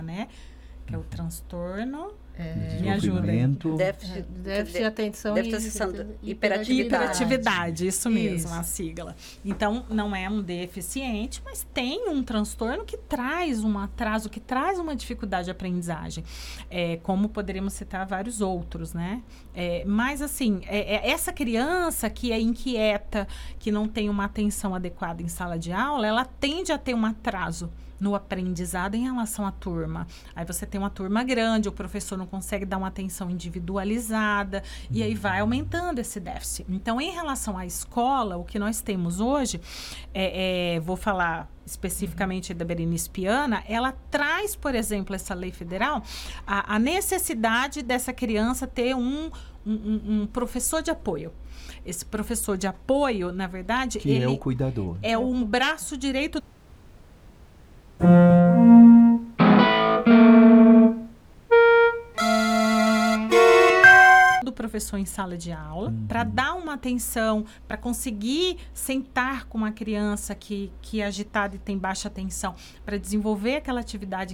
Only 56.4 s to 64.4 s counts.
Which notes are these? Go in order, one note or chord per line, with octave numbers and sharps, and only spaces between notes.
F3
A#3
F3 F#3 G#3 B3
A3 B4
A3 A#3
A#4
A3 E5 F5
F4 F#4 A#4 E5 C#6
F#5 C6 G6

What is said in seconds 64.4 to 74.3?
do professor em sala de aula para dar uma atenção, para conseguir sentar com uma criança que, que é agitada e tem baixa atenção, para desenvolver aquela atividade